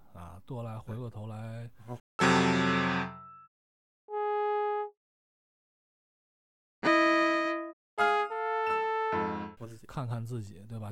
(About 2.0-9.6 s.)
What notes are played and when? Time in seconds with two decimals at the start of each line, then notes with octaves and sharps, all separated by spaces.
2.19 F2 C3 F#3 A4 E6
4.11 G#4
6.83 E4 D#5
7.98 G#4 F5 D#6 F6
8.32 A4
8.66 E6 E7
9.12 F2 G#2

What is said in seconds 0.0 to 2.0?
啊，多来回过头来。